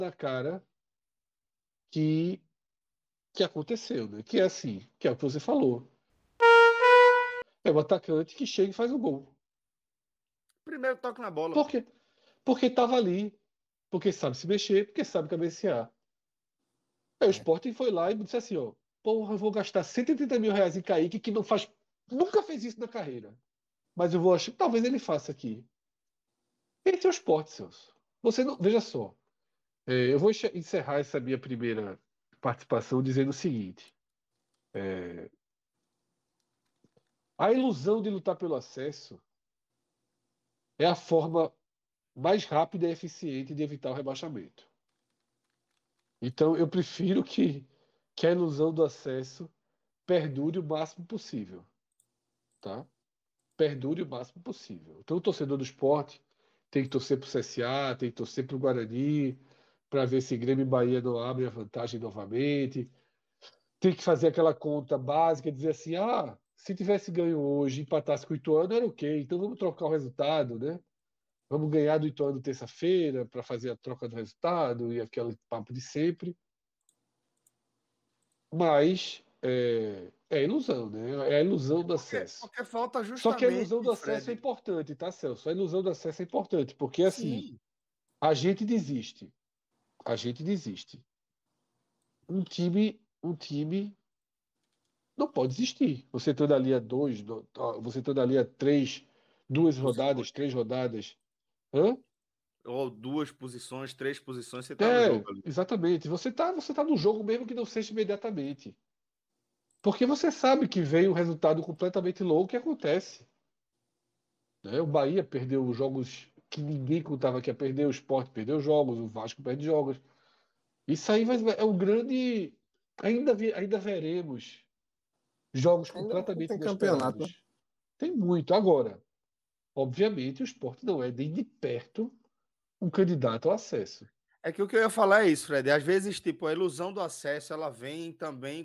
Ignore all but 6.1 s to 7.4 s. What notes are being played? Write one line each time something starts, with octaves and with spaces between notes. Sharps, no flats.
A#4
B4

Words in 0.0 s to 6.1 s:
na cara que que aconteceu, né? Que é assim, que é o que você falou.